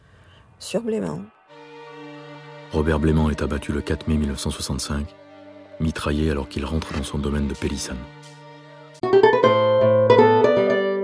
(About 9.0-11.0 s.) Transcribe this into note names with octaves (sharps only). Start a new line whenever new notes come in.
F#4
G4
A4
B4
A2 C5
A2
B4
B3 A4
D5
G3
D5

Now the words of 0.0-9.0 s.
sur Blément. Robert Blément est abattu le 4 mai 1965, mitraillé alors qu'il rentre dans son domaine de Pélissane.